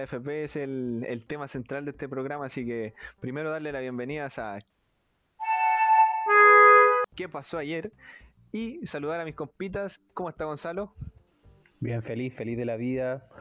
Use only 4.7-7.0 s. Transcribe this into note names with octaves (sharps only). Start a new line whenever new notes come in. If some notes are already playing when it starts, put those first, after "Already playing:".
F#5 A5
G#4 B4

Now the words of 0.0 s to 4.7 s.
FP es el, el, tema central de este programa, así que primero darle la bienvenida a